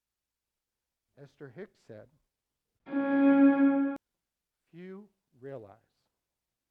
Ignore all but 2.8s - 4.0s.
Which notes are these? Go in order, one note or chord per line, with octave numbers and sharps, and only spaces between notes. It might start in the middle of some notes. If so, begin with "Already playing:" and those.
C#4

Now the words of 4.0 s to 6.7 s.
Few realize